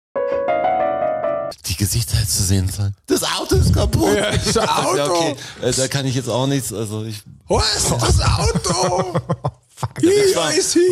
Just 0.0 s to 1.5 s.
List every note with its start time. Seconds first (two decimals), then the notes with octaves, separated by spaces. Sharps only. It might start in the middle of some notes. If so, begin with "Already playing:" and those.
0.16 B4 C#5
0.32 B4 C#5
0.48 D#5 F5
0.64 E5 F#5
0.80 D5 E5
1.01 D#5 F5
1.23 D5 E5